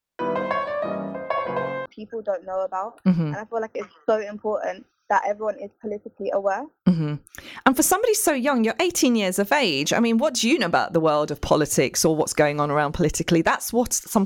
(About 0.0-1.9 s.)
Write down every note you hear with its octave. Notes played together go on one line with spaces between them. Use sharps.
D#3 G3 B3 E4 B4
C5
C#5
D5
G2 E3 G3 A#3 C#4 D#5
C5
C#5
C5
C#3 F#3 A#3 B4
C5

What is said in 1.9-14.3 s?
people don't know about, Mhm. and I feel like it's so important that everyone is politically aware. hmm And for somebody so young, you're 18 years of age. I mean, what do you know about the world of politics or what's going on around politically? That's what some